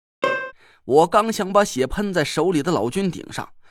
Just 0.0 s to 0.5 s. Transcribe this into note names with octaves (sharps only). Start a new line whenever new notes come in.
C5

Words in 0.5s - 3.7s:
我刚想把血喷在手里的老君顶上，